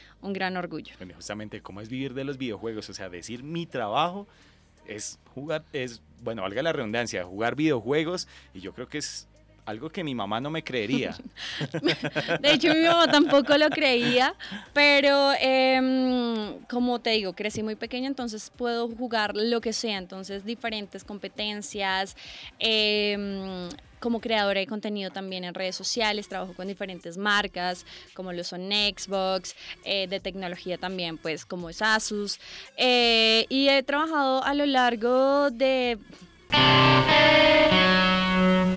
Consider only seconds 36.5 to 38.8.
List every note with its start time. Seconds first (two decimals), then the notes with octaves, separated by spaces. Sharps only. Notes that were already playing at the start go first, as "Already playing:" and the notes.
36.54 C3 D4
37.09 D4 D#4
37.71 F#3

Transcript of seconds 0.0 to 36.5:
un gran orgullo. justamente, ¿cómo es vivir de los videojuegos? O sea, decir mi trabajo es jugar, es, bueno, valga la redundancia, jugar videojuegos y yo creo que es algo que mi mamá no me creería. de hecho, mi mamá tampoco lo creía, pero em, como te digo, crecí muy pequeña, entonces puedo jugar lo que sea, entonces diferentes competencias. Em, como creadora de contenido también en redes sociales, trabajo con diferentes marcas, como lo son Xbox, eh, de tecnología también, pues como es Asus. Eh, y he trabajado a lo largo de